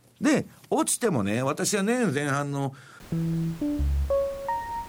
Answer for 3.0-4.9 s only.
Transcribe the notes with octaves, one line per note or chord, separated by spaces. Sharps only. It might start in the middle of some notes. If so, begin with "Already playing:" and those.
E3
D4
C#2
C#5
A#5